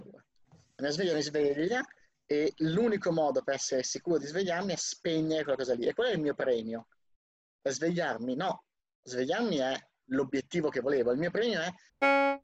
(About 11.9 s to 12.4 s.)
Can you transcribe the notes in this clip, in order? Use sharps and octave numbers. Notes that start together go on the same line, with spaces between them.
C#4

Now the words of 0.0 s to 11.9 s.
ora. La mia sveglia mi sveglia e l'unico modo per essere sicuro di svegliarmi è spegnere quella cosa lì. E quello è il mio premio. Per svegliarmi, no. Svegliarmi è l'obiettivo che volevo. Il mio premio è